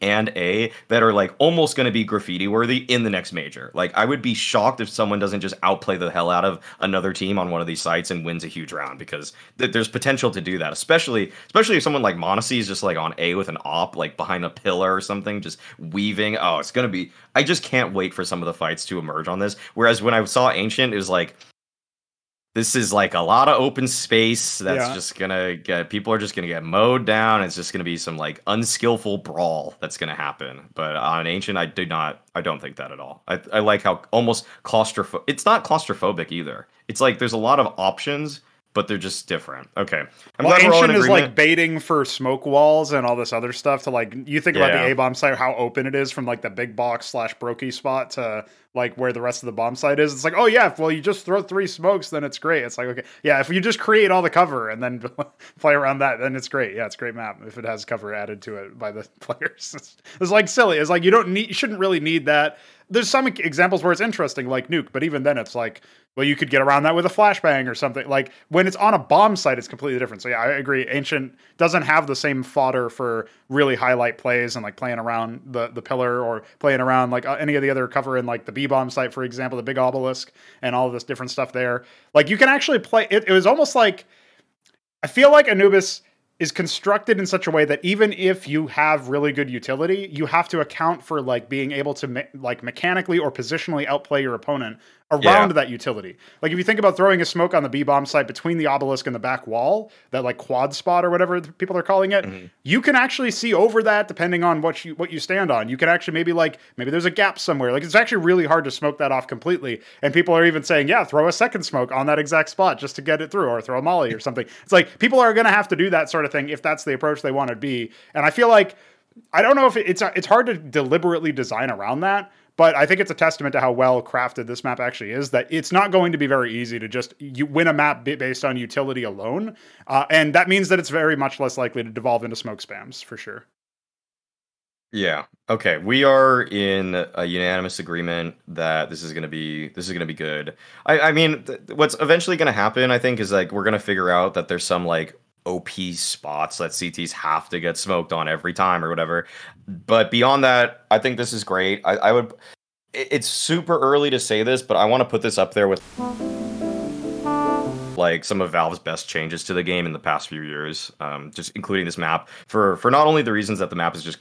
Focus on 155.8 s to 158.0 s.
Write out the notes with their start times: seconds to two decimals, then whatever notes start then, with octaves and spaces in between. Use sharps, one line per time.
155.98 A2 B3
156.19 G3 C4 E4
156.41 A2
156.61 G3 C4 E4
156.82 D3
157.03 A3 C4 E4
157.24 D3 D4
157.45 A3 C4 E4
157.66 C3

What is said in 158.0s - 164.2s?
like some of Valve's best changes to the game in the past few years, um, just including this map for for not only the reasons that the map is just